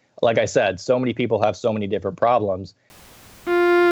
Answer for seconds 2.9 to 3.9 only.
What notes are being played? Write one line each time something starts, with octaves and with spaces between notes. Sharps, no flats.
F4